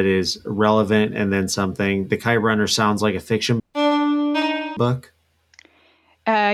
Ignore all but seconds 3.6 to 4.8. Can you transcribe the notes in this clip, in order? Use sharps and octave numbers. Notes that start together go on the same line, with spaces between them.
D4
D#4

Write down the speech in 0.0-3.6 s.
is relevant, and then something. The Kite Runner sounds like a fiction